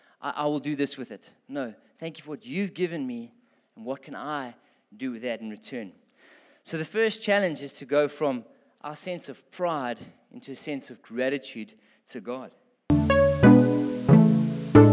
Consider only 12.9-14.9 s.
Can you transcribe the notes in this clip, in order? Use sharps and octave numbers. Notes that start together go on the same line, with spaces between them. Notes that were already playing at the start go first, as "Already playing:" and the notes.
Already playing: E2 D3 A3 D4
C#5
B2 G#3 B3 D4 B4
C#3 E3 A3
A2 G#3 D4 A4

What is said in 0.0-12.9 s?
I, I will do this with it. No, thank you for what you've given me, and what can I do that in return? So, the first challenge is to go from our sense of pride into a sense of gratitude to God.